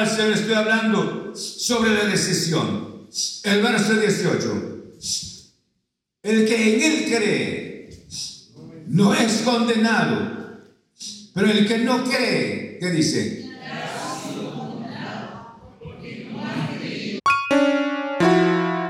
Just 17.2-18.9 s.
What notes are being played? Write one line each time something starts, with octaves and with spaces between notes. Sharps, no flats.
C#6 F6 D#7
C#4 D4
F3 E4 F#4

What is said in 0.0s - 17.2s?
del Señor, estoy hablando sobre la decisión. El verso 18. El que en él cree no es condenado, pero el que no cree, ¿qué dice?